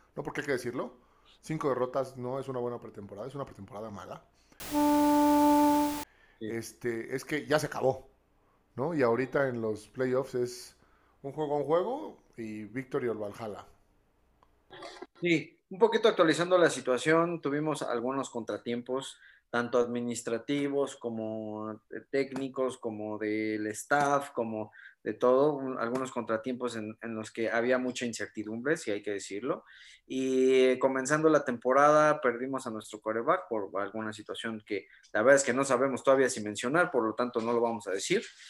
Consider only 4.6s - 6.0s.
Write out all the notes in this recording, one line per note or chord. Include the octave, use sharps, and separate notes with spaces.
D4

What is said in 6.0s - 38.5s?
Este, es que ya se acabó, ¿no? Y ahorita en los playoffs es un juego a un juego y Victory o Valhalla. Sí, un poquito actualizando la situación, tuvimos algunos contratiempos, tanto administrativos como técnicos, como del staff, como de todo, algunos contratiempos en, los que había mucha incertidumbre, si hay que decirlo. Y comenzando la temporada, perdimos a nuestro coreback por alguna situación que la verdad es que no sabemos todavía si mencionar, por lo tanto no lo vamos a decir.